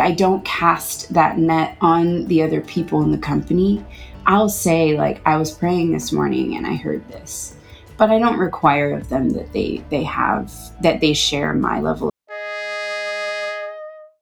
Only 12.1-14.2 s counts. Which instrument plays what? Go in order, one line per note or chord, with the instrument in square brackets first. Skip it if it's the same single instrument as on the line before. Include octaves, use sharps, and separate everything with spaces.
[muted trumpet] G#4 [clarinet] D#5